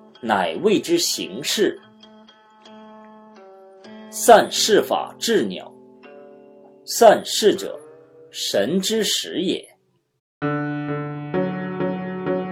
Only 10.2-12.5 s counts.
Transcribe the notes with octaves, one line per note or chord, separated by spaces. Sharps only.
D3
D3
F#3
F#3
F#3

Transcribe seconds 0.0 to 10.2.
乃谓之行事。散事法治鸟，散事者，神之始也。